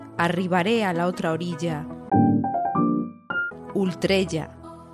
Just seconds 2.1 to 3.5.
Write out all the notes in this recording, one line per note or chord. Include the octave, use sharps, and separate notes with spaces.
A1 G2 D3 G3 A#3 G5
G5
F5
G5
G1 G2 F3 A#3 D4 D6
F6